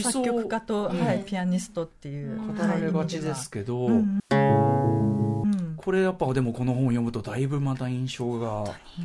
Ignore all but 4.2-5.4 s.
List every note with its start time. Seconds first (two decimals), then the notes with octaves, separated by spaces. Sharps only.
4.31 C#3 G#3
4.49 A2
4.66 B3
4.84 A2
5.00 G#3
5.18 A2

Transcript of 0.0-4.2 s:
作曲家と、はい、ピアニストっていう語られがちですけど、